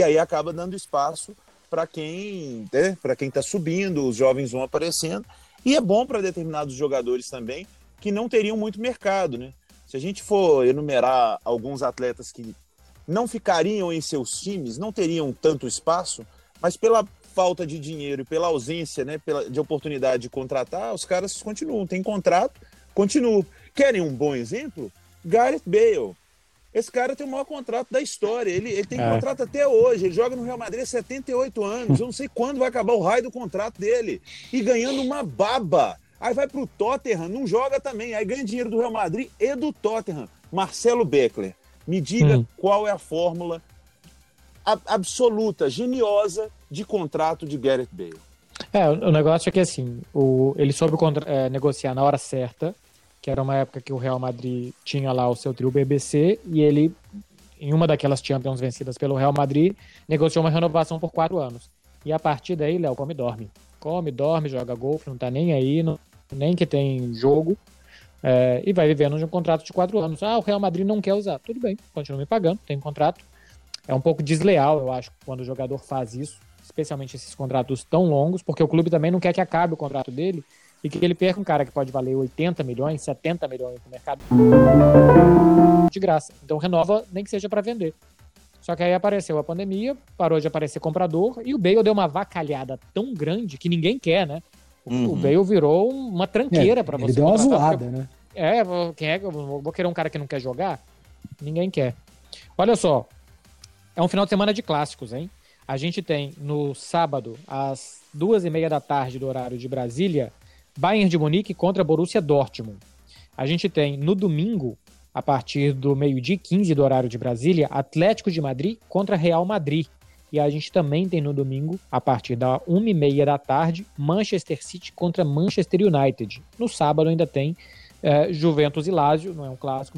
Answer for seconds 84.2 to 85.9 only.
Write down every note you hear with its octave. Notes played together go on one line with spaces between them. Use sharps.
B2
A4
D2 C5
E5
D3
D5
D2 C5
B4
F3
F4
F3 E4
F3